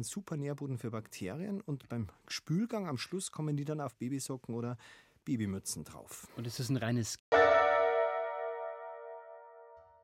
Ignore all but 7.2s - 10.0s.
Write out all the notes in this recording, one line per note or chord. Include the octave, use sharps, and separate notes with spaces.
A#4 D5 E5 F#5 E6 A6